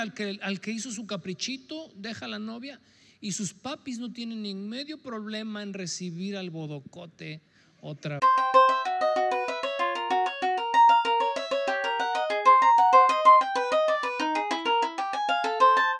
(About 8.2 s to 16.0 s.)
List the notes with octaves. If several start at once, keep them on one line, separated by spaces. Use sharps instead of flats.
C5
G5
C5
E5
F#4
D#5
F#4
B4
E5
C#5
F4
A#4
F#4
C#5
F#4
A#4
A#5
F5
A#4
C#5
E5
C#5
G4
A#4
F#5
D#5
G#4
C5
A#5
F#5
C5
D#5
C6
G5
B4
D#5
D5
B4
D#4
G#4
E4
A#4
E4
G4
G#5
F5
A4
C5
A5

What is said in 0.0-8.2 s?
al que, al que hizo su caprichito, deja a la novia y sus papis no tienen ni medio problema en recibir al bodocote otra